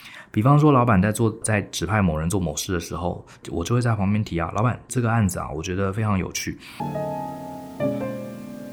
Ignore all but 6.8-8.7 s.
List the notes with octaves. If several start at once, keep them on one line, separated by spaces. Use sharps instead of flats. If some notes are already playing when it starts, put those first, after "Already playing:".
Already playing: F2 D3 F#3 A#3 G#5 A5
D#5
B2 G#3 C#4 D5
C5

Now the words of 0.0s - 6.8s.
比方说，老板在做在指派某人做某事的时候，我就会在旁边提啊，老板这个案子啊，我觉得非常有趣。